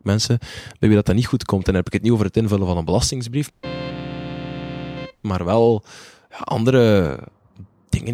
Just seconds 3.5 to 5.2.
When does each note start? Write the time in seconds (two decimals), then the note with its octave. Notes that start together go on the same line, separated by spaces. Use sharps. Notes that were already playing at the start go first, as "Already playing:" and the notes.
3.63 D2 C3 F3 C5
4.97 C5